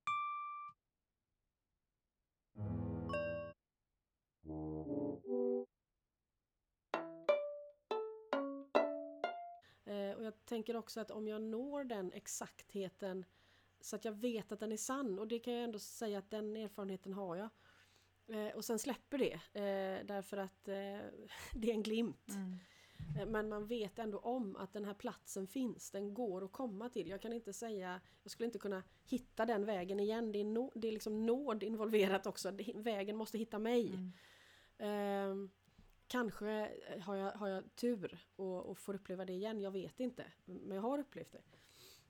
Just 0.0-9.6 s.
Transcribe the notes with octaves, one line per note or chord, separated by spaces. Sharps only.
D6
E2 G#2
D5 C#6
D#2
F2 A2 C#3 D4
B3 G4
E3
D5
A4
C#4
D4 E5
F5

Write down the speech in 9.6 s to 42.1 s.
Eh, och jag tänker också att om jag når den exaktheten så att jag vet att den är sann och det kan jag ändå säga att den erfarenheten har jag. Eh, och sen släpper det eh, därför att det är en glimt. Mm. Eh, Men man vet ändå om att den här platsen finns, den går att komma till. Jag kan inte säga, jag skulle inte kunna hitta den vägen igen. Det är, no, det är liksom nåd involverat också. Det, vägen måste hitta mig. Mm. Ehm, kanske har jag, har jag tur och, och får uppleva det igen, jag vet inte. Men jag har upplevt det.